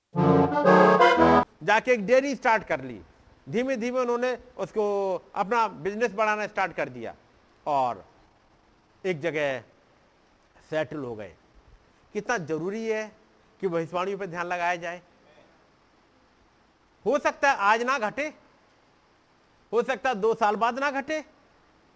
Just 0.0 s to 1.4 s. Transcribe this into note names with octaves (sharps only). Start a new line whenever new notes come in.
F#2 D3 F3
D4
D#3 F#3 A3 G#4 C5 C#5
F4 B4 C5 F5 B5 C6
E2 G#3 B3 E4